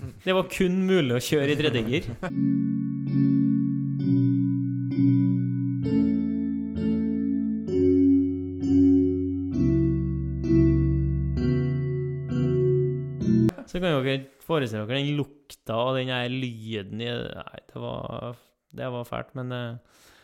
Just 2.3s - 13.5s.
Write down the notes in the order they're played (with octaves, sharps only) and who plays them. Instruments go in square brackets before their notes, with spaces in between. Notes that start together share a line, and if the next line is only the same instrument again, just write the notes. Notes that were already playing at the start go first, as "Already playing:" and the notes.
Already playing: [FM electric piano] C#3 F#3 A3 C#4
C#3 F#3 A3 C#4
B2 F#3 C#4
B2 F#3 C#4
E2 E3 A3 C#4 A4
E2 E3 A3 C#4 A4
F#2 E3 C#4 F#4
F#2 E3 C#4 F#4
C#2 C#3 F#3 B3 E4
C#2 C#3 F#3 B3 E4
E2 C#3 E3 B3 F#4
E2 C#3 E3 B3 F#4
E2 B2 F#3 A3 E4